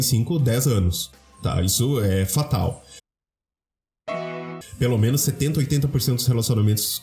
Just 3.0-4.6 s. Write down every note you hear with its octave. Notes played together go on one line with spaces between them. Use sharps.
E3 B3 F#4 D#5 E5 C#6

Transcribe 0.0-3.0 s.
5 ou 10 anos. Tá? Isso é fatal.